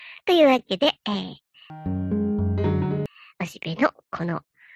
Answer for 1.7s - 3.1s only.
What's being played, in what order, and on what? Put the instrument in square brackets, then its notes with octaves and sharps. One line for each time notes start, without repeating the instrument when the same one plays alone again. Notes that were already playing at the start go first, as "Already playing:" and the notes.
Already playing: [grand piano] D#3
[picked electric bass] F#2
G#3
F#2
[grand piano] G#3
[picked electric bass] D3 [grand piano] F#3
[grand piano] F#3
G#3